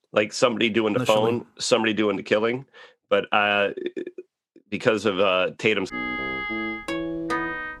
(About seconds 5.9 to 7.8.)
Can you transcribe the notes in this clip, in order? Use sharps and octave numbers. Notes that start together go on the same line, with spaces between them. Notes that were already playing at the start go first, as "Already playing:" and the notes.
B1 G#4
C2
A2
E3 C#5
B3 D#4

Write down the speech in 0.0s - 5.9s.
like somebody doing the Initially. phone, somebody doing the killing. But uh, because of uh, Tatum's